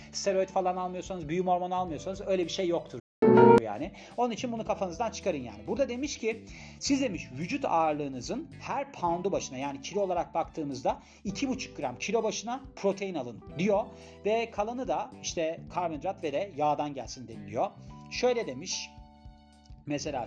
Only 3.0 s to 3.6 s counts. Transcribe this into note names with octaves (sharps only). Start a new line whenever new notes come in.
B2 F#3 A3 A4
A#4